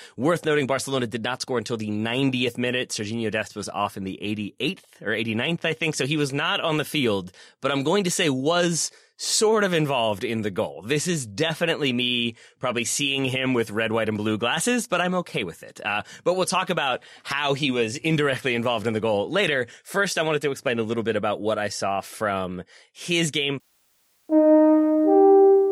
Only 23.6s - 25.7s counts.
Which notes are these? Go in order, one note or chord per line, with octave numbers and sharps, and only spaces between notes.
D#4
G4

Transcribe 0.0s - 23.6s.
Worth noting, Barcelona did not score until the 90th minute. Serginho Dest was off in the 88th or 89th, I think, so he was not on the field, but I'm going to say was sort of involved in the goal. This is definitely me probably seeing him with red, white, and blue glasses, but I'm okay with it. Uh, but we'll talk about how he was indirectly involved in the goal later. First, I wanted to explain a little bit about what I saw from his game